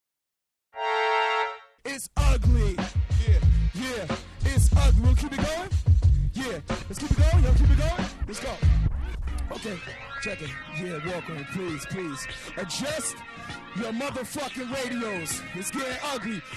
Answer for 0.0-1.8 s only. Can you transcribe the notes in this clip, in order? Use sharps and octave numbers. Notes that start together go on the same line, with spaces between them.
A4 C#5 E5 F5 G5 A#5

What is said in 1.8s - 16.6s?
It's ugly. Yeah, yeah. It's ugly. We'll keep it going? Yeah. Let's keep it going. Yo, keep it going. Let's go. Okay, check it. Yeah, welcome, please, please. Adjust your motherfucking radios. It's getting ugly.